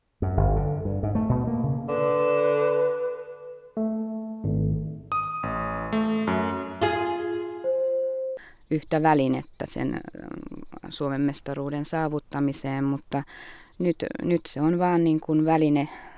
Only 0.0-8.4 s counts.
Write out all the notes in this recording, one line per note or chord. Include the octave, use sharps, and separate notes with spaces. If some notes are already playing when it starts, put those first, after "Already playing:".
F#2
G1
D3
G2
G#2
A3
B2
A#3
C#3
D3 B4
A3
G#1
D#6
A1
A3
F#2
F4 G#4
C5